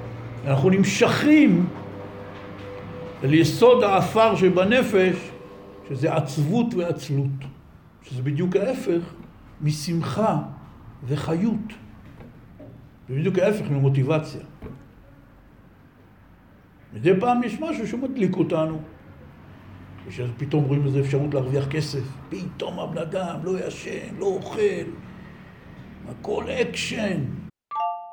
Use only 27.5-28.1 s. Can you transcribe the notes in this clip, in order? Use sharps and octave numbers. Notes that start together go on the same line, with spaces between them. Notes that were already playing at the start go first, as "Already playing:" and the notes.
F5 A5 D6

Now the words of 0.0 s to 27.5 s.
אנחנו נמשכים אל יסוד האפר שבנפש, שזה עצבות ועצלות, שזה בדיוק ההפך משמחה וחיות. זה בדיוק ההפך ממוטיבציה. מדי פעם יש משהו שמדליק אותנו. ושאז פתאום רואים איזו אפשרות להרוויח כסף. פתאום הבן אדם לא ישן, לא אוכל, הכל אקשן.